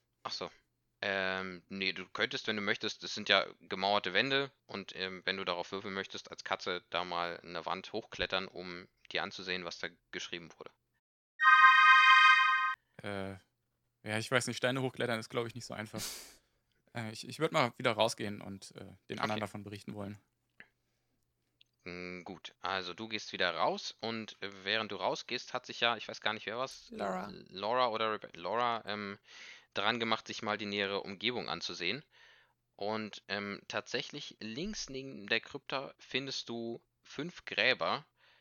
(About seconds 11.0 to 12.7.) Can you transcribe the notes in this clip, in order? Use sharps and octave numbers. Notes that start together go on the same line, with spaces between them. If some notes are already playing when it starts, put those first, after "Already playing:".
C6 D#6 G6 A#6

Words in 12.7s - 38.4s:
Äh, ja, ich weiß nicht, Steine hochklettern ist, glaube ich, nicht so einfach. Äh, ich ich würde mal wieder rausgehen und äh, den anderen Okay. davon berichten wollen. Mm, Gut, also du gehst wieder raus und äh, während du rausgehst, hat sich ja, ich weiß gar nicht, wer was, Laura. Laura oder Rebe Laura ähm, daran gemacht, sich mal die nähere Umgebung anzusehen. Und ähm, tatsächlich links neben der Krypta findest du fünf Gräber,